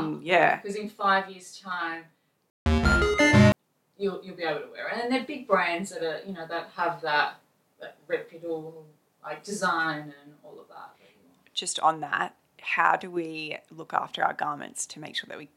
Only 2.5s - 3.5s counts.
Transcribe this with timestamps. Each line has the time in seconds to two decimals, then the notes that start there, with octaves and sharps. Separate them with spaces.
2.66 D#2
2.83 G1 C#2 F6
3.02 G#4
3.18 D4 D5 C7
3.33 G2 B2 G#3